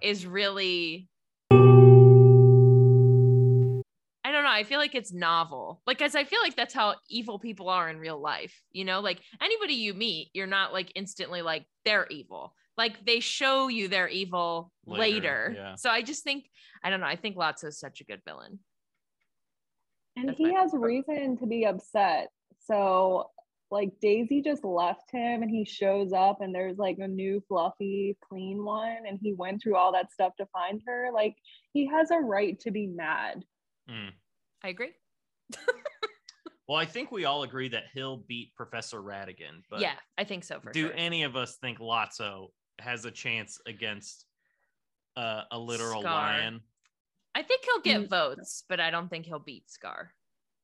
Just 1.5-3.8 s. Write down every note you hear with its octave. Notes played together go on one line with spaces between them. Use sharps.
B2 G4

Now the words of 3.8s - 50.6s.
I don't know. I feel like it's novel. Like, as I feel like that's how evil people are in real life. You know, like anybody you meet, you're not like instantly like they're evil. Like they show you they're evil Later, later. yeah. So I just think I don't know. I think Lotso's such a good villain. And That's he my- has reason to be upset. So, like, Daisy just left him and he shows up, and there's like a new, fluffy, clean one. And he went through all that stuff to find her. Like, he has a right to be mad. Mm. I agree. Well, I think we all agree that he'll beat Professor Ratigan, but yeah, I think so for do sure. any of us think Lotso has a chance against uh, a literal Scar. lion? I think he'll get Mm. votes, but I don't think he'll beat Scar.